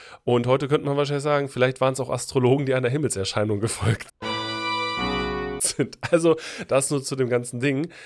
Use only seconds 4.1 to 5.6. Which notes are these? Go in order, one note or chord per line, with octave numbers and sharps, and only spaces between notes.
A2 B4 B5 D6
B1 C#3 F#4 G#4